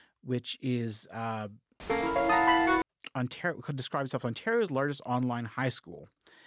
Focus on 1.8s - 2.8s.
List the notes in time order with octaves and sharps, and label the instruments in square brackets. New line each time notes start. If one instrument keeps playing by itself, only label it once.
[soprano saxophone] A#3 [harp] C#4 [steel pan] A4
[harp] E4 A#4
[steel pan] C#5 [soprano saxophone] F5
[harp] E4 F#5 [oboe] A5 [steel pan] A#5 D#6
[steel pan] B5
[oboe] F#4 [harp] B4 A6 C#7